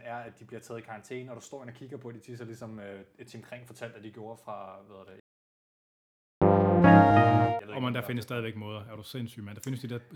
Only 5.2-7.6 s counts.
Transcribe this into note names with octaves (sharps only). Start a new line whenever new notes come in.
G2 F3
G#2 C#4 D#4 A#4 F5 G#5 A#5
A#2 D#5